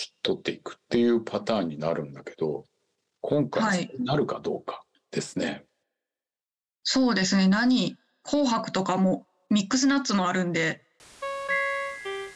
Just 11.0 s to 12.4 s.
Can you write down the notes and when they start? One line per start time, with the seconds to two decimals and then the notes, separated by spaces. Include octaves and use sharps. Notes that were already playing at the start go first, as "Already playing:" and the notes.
11.22 C#5
11.49 C#5 G#6 B6 C7
12.05 G4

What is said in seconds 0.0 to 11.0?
取っていくっていうパターンになるんだけど、今はい回なるかどうかですね。そうですね。何紅白とかもミックスナッツもあるんで、